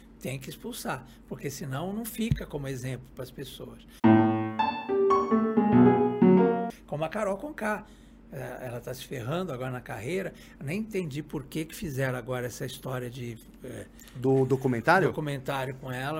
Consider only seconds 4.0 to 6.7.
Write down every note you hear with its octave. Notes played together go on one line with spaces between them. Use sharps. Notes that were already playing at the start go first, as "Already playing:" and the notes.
A2
A5
G4
C#6
A3
G#3
B1
G#4
F#3
A#3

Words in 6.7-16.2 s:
Como a Carol Conká. É, ela está se ferrando agora na carreira. Eu nem entendi por que, que fizeram agora essa história de é, Do documentário? documentário com ela.